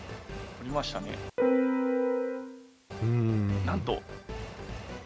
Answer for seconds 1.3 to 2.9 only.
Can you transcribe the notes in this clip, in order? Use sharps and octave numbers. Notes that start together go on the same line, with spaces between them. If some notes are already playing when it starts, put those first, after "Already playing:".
C4 A#4 B4